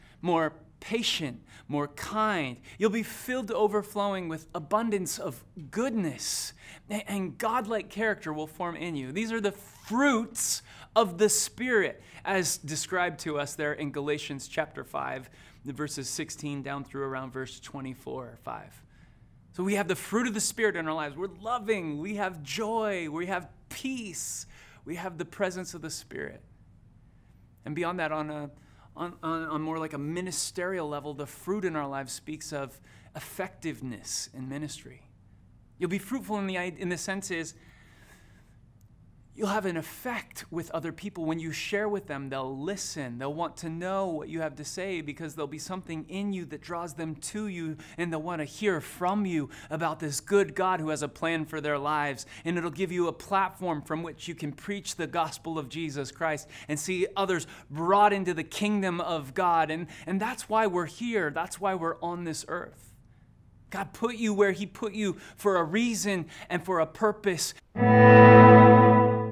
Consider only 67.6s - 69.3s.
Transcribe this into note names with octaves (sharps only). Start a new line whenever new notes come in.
A2 B3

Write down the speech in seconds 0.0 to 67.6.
more patient, more kind. You'll be filled to overflowing with abundance of goodness, and godlike character will form in you. These are the fruits of the Spirit, as described to us there in Galatians chapter 5, verses 16 down through around verse 24 or 5. So we have the fruit of the Spirit in our lives. We're loving, we have joy, we have peace, we have the presence of the Spirit. And beyond that, on a on, on, on more like a ministerial level, the fruit in our lives speaks of effectiveness in ministry. You'll be fruitful in the, in the sense is you'll have an effect with other people. When you share with them, they'll listen. They'll want to know what you have to say because there'll be something in you that draws them to you and they'll want to hear from you about this good God who has a plan for their lives. And it'll give you a platform from which you can preach the gospel of Jesus Christ and see others brought into the kingdom of God. And, and that's why we're here, that's why we're on this earth. God put you where He put you for a reason and for a purpose.